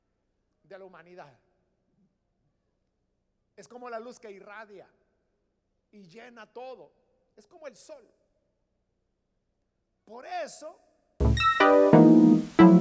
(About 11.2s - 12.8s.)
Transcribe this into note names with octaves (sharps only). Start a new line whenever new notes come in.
C#2 A2
E6 A#6
D4 G4 B4 D5 D#5
E3 F3 G#3 A#3 B3 D#4
F3 F#3 A3 E4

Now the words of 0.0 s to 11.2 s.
de la humanidad. Es como la luz que irradia y llena todo. Es como el sol. Por eso